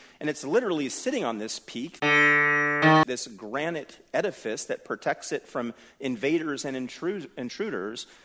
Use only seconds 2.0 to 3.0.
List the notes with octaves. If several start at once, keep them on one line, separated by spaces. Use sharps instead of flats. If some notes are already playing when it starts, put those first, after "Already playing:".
D3
D#3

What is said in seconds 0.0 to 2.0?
And it's literally sitting on this peak,